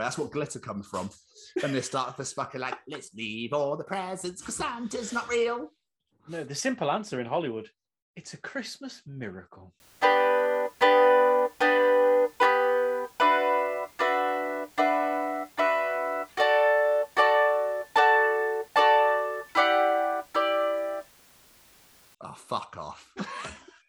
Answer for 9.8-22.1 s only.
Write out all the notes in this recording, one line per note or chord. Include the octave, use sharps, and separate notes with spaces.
B3 D4 G4 B4
B3 D4 G4 B4
B3 D4 G4 B4
B3 D4 G4 B4
D4 F#4 B4 E5
D4 F#4 B4 E5
D4 F#4 B4 E5
D4 F#4 B4 E5
F#4 A4 D5 A5
F#4 A4 D5 A5
F#4 A4 D5 A5
F#4 A4 D5 A5
E4 G4 D5 F#5
E4 G4 D5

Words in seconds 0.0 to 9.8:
That's what glitter comes from. And they start this fucking like, let's leave all the presents because Santa's not real. No, the simple answer in Hollywood it's a Christmas miracle.